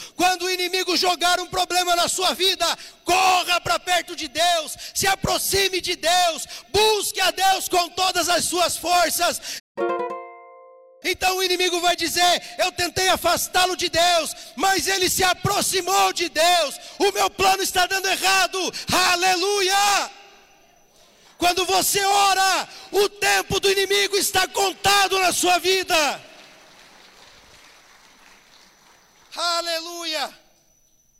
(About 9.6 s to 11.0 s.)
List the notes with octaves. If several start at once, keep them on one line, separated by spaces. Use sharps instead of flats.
F4 A#4 C#5
C5
B4
C5